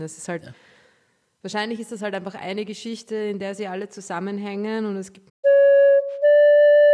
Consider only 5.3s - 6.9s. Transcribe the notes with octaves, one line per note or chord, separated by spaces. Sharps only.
C#5
D5